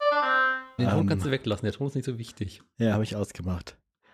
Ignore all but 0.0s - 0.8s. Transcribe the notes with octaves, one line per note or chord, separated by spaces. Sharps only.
D5
D4
C4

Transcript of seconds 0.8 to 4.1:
den Ton Ähm. kannst du weglassen. Der Ton ist nicht so wichtig. Ja, habe ich ausgemacht.